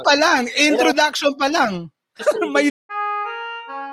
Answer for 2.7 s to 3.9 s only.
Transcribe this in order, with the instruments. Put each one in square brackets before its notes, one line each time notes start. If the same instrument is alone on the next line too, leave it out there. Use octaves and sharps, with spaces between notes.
[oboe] G#4
A#4
C#4